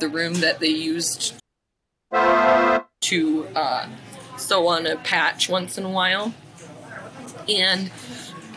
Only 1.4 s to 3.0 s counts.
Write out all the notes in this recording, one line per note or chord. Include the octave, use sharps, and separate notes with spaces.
A3 B3 F4 C5 E5